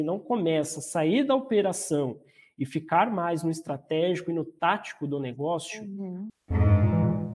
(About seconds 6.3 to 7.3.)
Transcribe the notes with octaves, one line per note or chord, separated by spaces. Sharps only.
F2 G#2
G2
A#2
E3
A#2